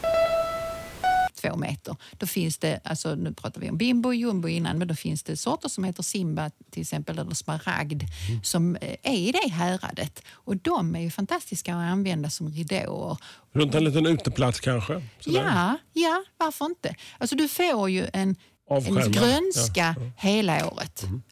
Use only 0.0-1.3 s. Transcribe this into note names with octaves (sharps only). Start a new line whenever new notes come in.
E5
E5
E5
F#5